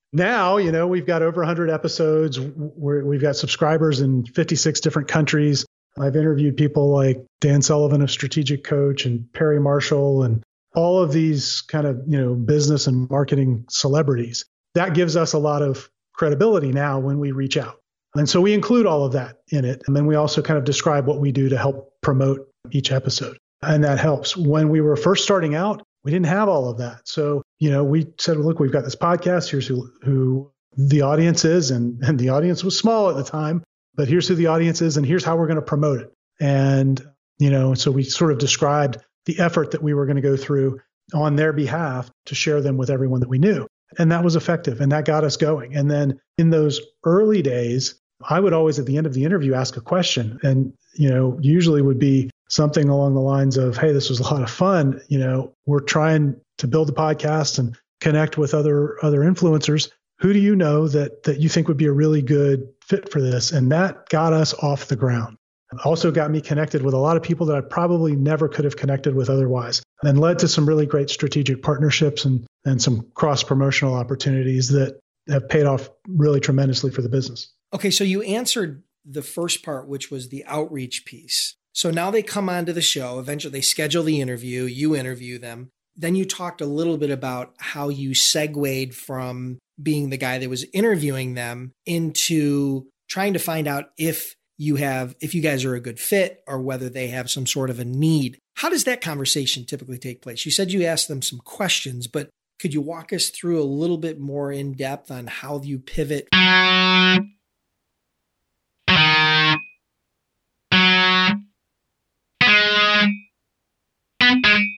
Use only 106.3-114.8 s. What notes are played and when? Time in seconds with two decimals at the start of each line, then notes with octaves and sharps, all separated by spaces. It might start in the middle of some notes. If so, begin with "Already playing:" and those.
106.33 F#3
108.89 F#3
108.97 D#3
110.72 F#3
112.42 B3
112.47 G#3
114.21 B3
114.44 G#3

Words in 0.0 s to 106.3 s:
Now, you know, we've got over 100 episodes. we we've got subscribers in 56 different countries. I've interviewed people like Dan Sullivan of Strategic Coach and Perry Marshall and all of these kind of you know business and marketing celebrities that gives us a lot of credibility now when we reach out. And so we include all of that in it. And then we also kind of describe what we do to help promote each episode. And that helps. When we were first starting out we didn't have all of that. So you know we said look we've got this podcast. Here's who who the audience is. And and the audience was small at the time but here's who the audience is and here's how we're going to promote it. And you know so we sort of described the effort that we were going to go through on their behalf to share them with everyone that we knew. And that was effective and that got us going. And then in those early days, I would always at the end of the interview ask a question and, you know, usually would be something along the lines of, Hey, this was a lot of fun. You know, we're trying to build a podcast and connect with other, other influencers. Who do you know that, that you think would be a really good fit for this? And that got us off the ground. Also got me connected with a lot of people that I probably never could have connected with otherwise and led to some really great strategic partnerships and, and some cross promotional opportunities that have paid off really tremendously for the business. Okay, so you answered the first part, which was the outreach piece. So now they come onto the show. Eventually, they schedule the interview. You interview them. Then you talked a little bit about how you segued from being the guy that was interviewing them into trying to find out if you have, if you guys are a good fit or whether they have some sort of a need. How does that conversation typically take place? You said you asked them some questions, but could you walk us through a little bit more in depth on how you pivot